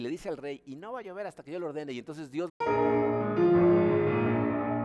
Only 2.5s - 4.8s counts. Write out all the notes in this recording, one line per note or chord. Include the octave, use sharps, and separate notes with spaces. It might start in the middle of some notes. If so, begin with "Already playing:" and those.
A#4
A#1 G#4
A#1
A#1
G#3
F3 F4
G#1
G#3
G#2
A#2
A#1
A#1
A#1